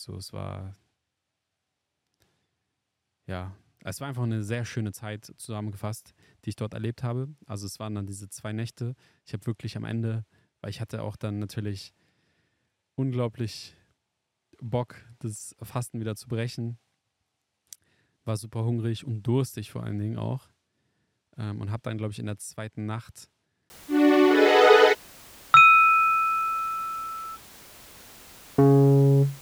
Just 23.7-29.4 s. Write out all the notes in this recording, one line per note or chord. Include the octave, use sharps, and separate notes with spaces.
D4 F#4
G#4 A4 B4 D#5 F#5
E6 D#7
C#3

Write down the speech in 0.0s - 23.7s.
So, es war ja, es war einfach eine sehr schöne Zeit zusammengefasst, die ich dort erlebt habe. Also es waren dann diese zwei Nächte. Ich habe wirklich am Ende, weil ich hatte auch dann natürlich unglaublich Bock, das Fasten wieder zu brechen. War super hungrig und durstig vor allen Dingen auch. Ähm, und habe dann, glaube ich, in der zweiten Nacht,